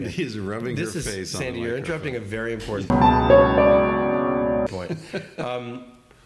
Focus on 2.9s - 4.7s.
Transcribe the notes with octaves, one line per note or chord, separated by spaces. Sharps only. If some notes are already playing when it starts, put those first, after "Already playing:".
Already playing: C#2 B2 F#3
A5
C#5
D5